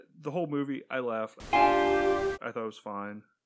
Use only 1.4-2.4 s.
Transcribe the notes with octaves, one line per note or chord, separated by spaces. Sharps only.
D4 F4 G4 G#5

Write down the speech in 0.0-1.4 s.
the whole movie, I laughed.